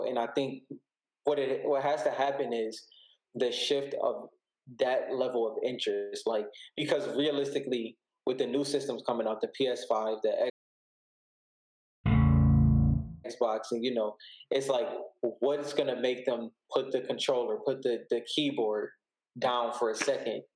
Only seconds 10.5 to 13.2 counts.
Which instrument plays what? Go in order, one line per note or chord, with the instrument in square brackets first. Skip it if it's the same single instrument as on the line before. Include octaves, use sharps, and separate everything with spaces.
[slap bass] A1 E2 C#3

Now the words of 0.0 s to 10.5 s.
and I think what it what has to happen is the shift of that level of interest. Like, because realistically, with the new systems coming out, the PS5, the